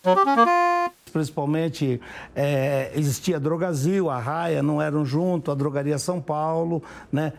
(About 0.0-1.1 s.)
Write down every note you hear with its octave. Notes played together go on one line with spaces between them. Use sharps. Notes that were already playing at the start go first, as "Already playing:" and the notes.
F#3
G4
C#4
A#3
F4